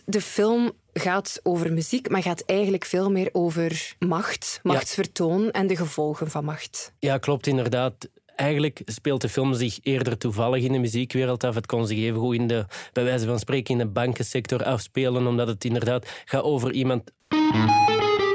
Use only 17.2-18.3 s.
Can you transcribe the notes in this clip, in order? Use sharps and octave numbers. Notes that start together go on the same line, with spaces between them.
D#4
A2
G#5
A4
G#4
G4